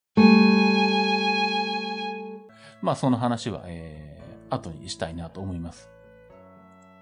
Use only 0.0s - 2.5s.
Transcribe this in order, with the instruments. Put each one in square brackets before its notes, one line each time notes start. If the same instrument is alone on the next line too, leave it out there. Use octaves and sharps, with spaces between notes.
[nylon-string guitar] G3 A3 [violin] G#5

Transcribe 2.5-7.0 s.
まあ、その話は、えー、後にしたいなと思います。